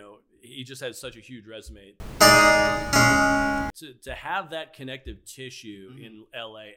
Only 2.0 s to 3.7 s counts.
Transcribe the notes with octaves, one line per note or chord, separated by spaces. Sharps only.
G#3 D#4 G#4 D5
G#3 C#4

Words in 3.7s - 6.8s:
to to have that connective tissue Mhm. in LA,